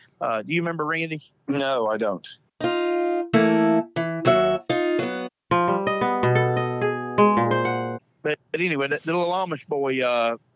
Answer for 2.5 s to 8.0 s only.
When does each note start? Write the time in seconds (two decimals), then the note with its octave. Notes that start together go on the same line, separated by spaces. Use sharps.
2.60 D#4 F4
3.33 E3 A3 A#3 E4
3.96 E3
4.25 D#2 F#3 F#4 E5
4.69 D#4 F4
4.99 F#3 B3
5.51 F3
5.68 G3
5.87 D#5
6.01 B3
6.23 B2
6.35 A4
6.57 D#5
6.81 G#4
7.18 G#3
7.37 A#2
7.51 C5
7.65 F#5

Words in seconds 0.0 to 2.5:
Uh, do you remember Randy? No, I don't.